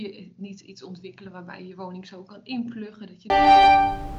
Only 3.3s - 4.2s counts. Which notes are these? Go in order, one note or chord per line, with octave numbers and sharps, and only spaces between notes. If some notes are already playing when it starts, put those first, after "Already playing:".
Already playing: D4 G4
G5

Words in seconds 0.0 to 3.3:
je niet iets ontwikkelen waarbij je je woning zo kan inpluggen, dat je